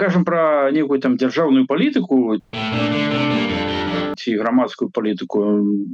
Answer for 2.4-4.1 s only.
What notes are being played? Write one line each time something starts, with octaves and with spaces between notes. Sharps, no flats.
A2 A3
A#2 D4 A4
D3 A3
C3 D4 A4
A#2 G3
F2 D4 A4
F2 G3
F2 D4 A4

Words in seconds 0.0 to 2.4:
кажем про некую там дзяржаўную палітыку